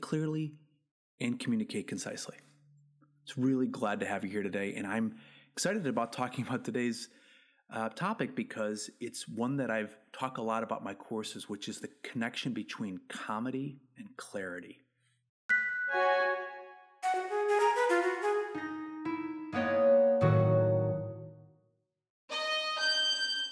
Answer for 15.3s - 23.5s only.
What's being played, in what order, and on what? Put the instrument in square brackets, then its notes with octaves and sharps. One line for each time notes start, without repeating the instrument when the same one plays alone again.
[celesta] F#6 B6
[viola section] F#4 C#5 G#5
[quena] F#5
F#4
G#4
G#4
A#5
B4
F4
F#4
G#4
[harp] D#4 A#6
E4
G#3 A#3 B3 C#5 D#5
A2 D#3 F#3 F#4
[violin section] D#5
G6